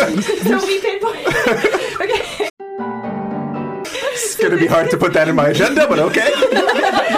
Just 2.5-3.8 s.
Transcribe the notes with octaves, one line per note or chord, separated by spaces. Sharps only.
G4
A#2 A3 F#5 B5
G2 D3 A3 C#5 D#5 G5
D3 E3 A#3 C#4
F#4 G4 B4 C#5 D#5 E6